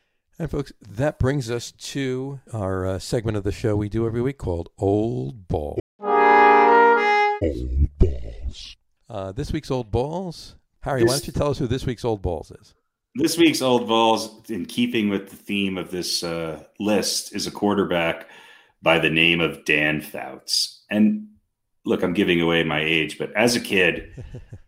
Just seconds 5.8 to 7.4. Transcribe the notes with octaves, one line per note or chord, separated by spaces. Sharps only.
G3 A#3 D4 G#4
A#4
G#4